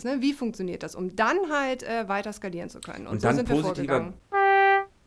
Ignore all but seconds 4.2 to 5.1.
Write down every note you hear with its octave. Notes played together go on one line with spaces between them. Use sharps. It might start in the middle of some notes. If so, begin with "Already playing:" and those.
G4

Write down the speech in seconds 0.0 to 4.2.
Ne? Wie funktioniert das? Um dann halt äh, weiter skalieren zu können. Und, so dann sind positiver.